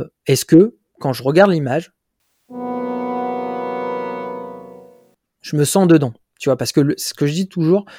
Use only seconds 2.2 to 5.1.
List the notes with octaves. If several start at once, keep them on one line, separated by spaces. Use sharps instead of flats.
E2 C3 F#3 A#3 B3